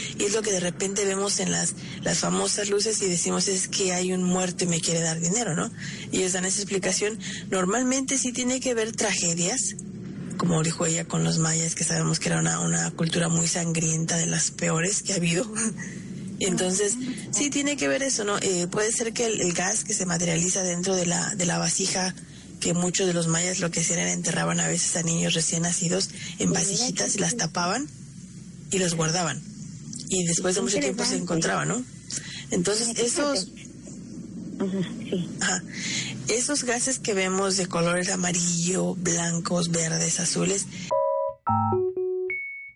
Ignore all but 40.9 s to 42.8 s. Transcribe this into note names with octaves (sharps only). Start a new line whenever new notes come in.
C#5 D#5 B5
G#2 A3 G5 G#5 A#5 E6
F#4
F#4
C#7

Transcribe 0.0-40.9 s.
y es lo que de repente vemos en las, las famosas luces y decimos es que hay un muerto y me quiere dar dinero, ¿no? Y ellos dan esa explicación. Normalmente sí tiene que ver tragedias, como dijo ella con los mayas, que sabemos que era una, una cultura muy sangrienta, de las peores que ha habido. Entonces, sí tiene que ver eso, ¿no? Eh, puede ser que el, el, gas que se materializa dentro de la, de la vasija que muchos de los mayas lo que hacían era enterraban a veces a niños recién nacidos en vasijitas y las tapaban y los guardaban. Y después de mucho tiempo se encontraban, ¿no? Entonces, esos... esos gases que vemos de colores amarillo, blancos, verdes, azules,